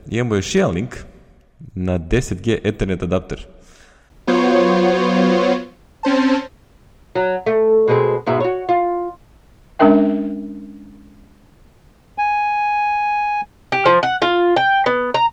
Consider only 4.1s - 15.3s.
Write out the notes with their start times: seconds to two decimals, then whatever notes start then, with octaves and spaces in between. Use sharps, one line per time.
4.27 F#3 B3 F4 C5 C#5
6.03 C4 C#4 C5 A5
7.15 F#3
7.46 A3
7.88 B2 G#3 C4
8.27 G#2 B2 E4
8.40 F#4 C#5
8.69 F4
9.79 G#3 C#4 D4 A#4 E5 G5
12.18 G#5
13.72 G4
13.86 F3
14.03 F#5
14.22 F4
14.56 G5
14.86 B3
15.14 A#5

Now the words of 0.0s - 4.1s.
Imamo još jedan link na 10G Ethernet adapter.